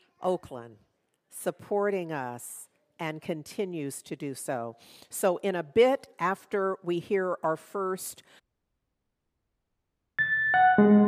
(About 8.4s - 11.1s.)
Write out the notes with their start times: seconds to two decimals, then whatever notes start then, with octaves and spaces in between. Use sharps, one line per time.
10.19 A6
10.54 F#5
10.78 G#3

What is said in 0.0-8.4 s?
Oakland supporting us and continues to do so. So, in a bit after we hear our first